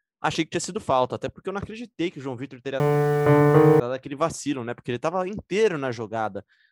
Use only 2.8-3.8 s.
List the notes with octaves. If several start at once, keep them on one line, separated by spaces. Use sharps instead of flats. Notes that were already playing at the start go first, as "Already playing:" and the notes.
Already playing: D3
D3
D#3